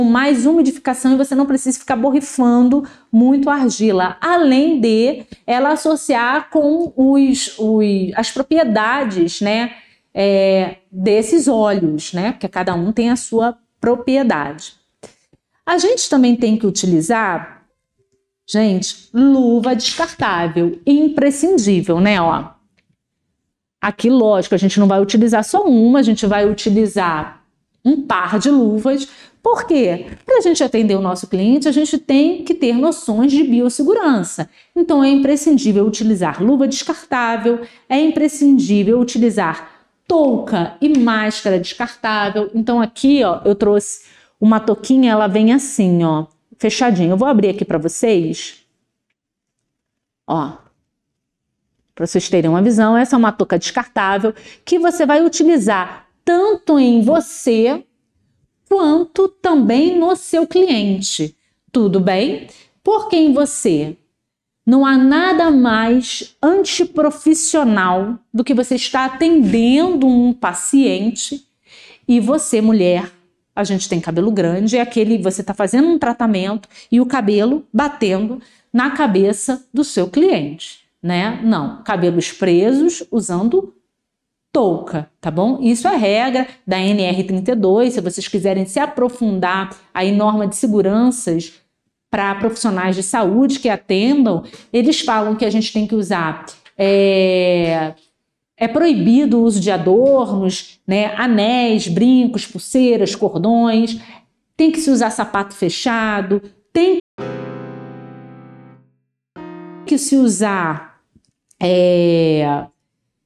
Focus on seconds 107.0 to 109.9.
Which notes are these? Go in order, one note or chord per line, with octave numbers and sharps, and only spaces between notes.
C3 E3 G3 B3 C4 G#4
F3 D#4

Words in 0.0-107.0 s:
mais umidificação e você não precisa ficar borrifando muito argila. Além de ela associar com os, os as propriedades, né, é, desses óleos, né, porque cada um tem a sua propriedade. A gente também tem que utilizar, gente, luva descartável, imprescindível, né, ó. Aqui, lógico, a gente não vai utilizar só uma, a gente vai utilizar um par de luvas. Por quê? Para a gente atender o nosso cliente, a gente tem que ter noções de biossegurança. Então, é imprescindível utilizar luva descartável, é imprescindível utilizar touca e máscara descartável. Então, aqui, ó, eu trouxe uma touquinha, ela vem assim, ó, fechadinha. Eu vou abrir aqui para vocês. Ó, para vocês terem uma visão, essa é uma touca descartável que você vai utilizar tanto em você quanto também no seu cliente. Tudo bem? Porque em você não há nada mais antiprofissional do que você estar atendendo um paciente e você, mulher, a gente tem cabelo grande, é aquele você está fazendo um tratamento e o cabelo batendo na cabeça do seu cliente, né? Não, cabelos presos usando touca, tá bom? Isso é regra da NR32. Se vocês quiserem se aprofundar aí norma de seguranças para profissionais de saúde que atendam, eles falam que a gente tem que usar é, é proibido o uso de adornos, né? Anéis, brincos, pulseiras, cordões. Tem que se usar sapato fechado. Tem